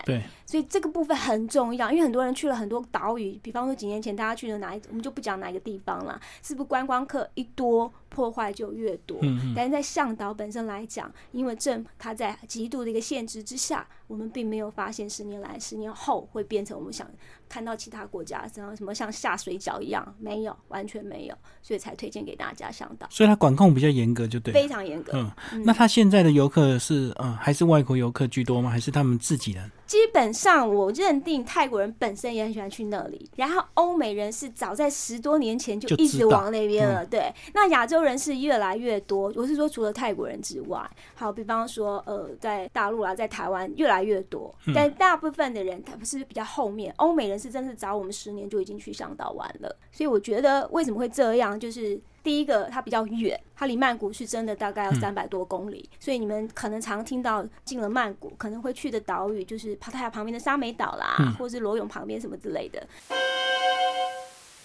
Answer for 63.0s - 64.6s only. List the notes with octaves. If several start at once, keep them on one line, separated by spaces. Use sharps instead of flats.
C5 F#5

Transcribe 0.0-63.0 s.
对，所以这个部分很重要，因为很多人去了很多岛屿，比方说几年前大家去了哪一，我们就不讲哪一个地方了，是不是观光客一多？破坏就越多，但是在向导本身来讲，因为政府它在极度的一个限制之下，我们并没有发现十年来、十年后会变成我们想看到其他国家这样什么像下水饺一样，没有，完全没有，所以才推荐给大家向导。所以它管控比较严格，就对，非常严格。嗯，那他现在的游客是嗯还是外国游客居多吗？还是他们自己人？基本上我认定泰国人本身也很喜欢去那里，然后欧美人是早在十多年前就一直往那边了。对，那亚洲。人是越来越多，我是说除了泰国人之外，好，比方说呃，在大陆啦，在台湾越来越多，但大部分的人他不是比较后面，欧美人是真是早我们十年就已经去上岛玩了，所以我觉得为什么会这样，就是第一个它比较远，它离曼谷是真的大概要三百多公里，所以你们可能常听到进了曼谷可能会去的岛屿就是帕塔亚旁边的沙美岛啦，或者是罗永旁边什么之类的，